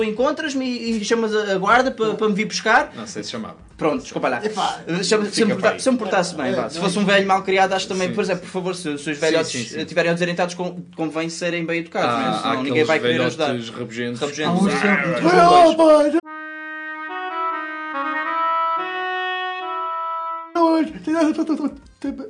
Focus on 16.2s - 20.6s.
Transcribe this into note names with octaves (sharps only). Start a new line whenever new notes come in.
D#4
F#4
E4
D#4
C#4
D#4
D#4
E4
F#4
E4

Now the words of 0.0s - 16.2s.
encontras-me e, e chamas a, guarda para, para me vir buscar. Não sei se chamava. Pronto, desculpa lá. Epá, chama- se, eu me porta- se me portasse bem, vá. Se fosse um velho mal criado, acho também, Sim. por exemplo, por favor, se, se os velhotes sim, sim. uh, tiverem desorientados, convém serem bem educados, Há, não é? senão ninguém vai querer ajudar. rabugentos. Rabugentos. Ah,